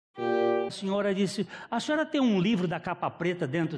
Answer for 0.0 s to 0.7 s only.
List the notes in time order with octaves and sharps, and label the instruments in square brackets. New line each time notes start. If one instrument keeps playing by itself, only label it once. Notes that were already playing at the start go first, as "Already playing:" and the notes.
[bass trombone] A#2 [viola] G4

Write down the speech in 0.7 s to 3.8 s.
senhora e disse: A senhora tem um livro da capa preta dentro